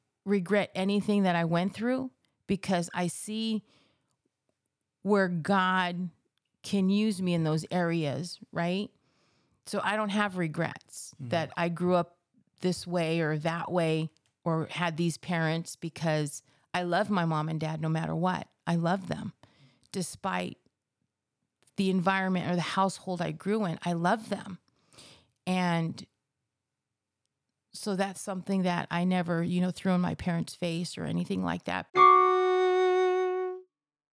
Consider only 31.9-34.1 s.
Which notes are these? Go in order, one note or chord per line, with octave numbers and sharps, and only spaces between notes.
F#4 C#6 D6 C7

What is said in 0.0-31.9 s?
regret anything that I went through because I see where God can use me in those areas. Right. So I don't have regrets mm. that I grew up this way or that way or had these parents because I love my mom and dad no matter what. I love them despite the environment or the household I grew in. I love them. And so that's something that I never, you know, threw in my parents' face or anything like that